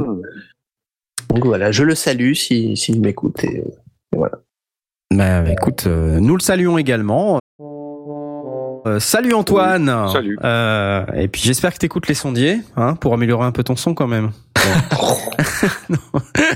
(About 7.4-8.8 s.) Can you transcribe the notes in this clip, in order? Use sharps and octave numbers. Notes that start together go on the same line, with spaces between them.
D3
D3
C3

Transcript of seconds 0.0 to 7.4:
Mhm. Donc voilà, je le salue s'il si, s'il m'écoute. Et... Bah, écoute, euh, nous le saluons également.